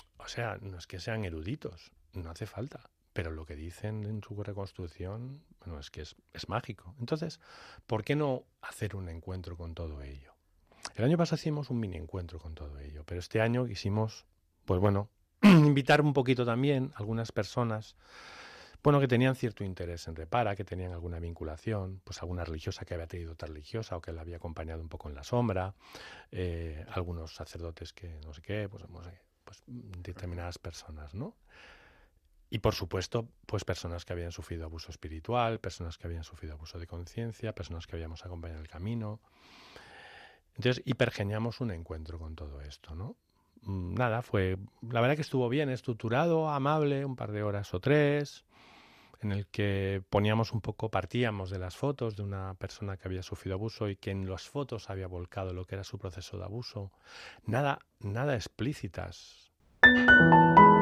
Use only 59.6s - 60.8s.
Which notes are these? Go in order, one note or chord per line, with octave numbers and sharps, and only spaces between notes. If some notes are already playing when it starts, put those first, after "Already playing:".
B3 A6
F#6
E3
A5
G#3 B5